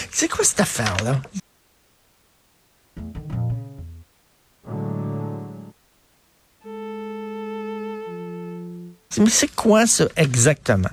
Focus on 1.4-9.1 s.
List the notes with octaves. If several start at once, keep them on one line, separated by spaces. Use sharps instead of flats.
E2 A3
D3 D#3
F2 A#2
C#3
E2
A2 D3 F#3 G#3
G#3 A4
F3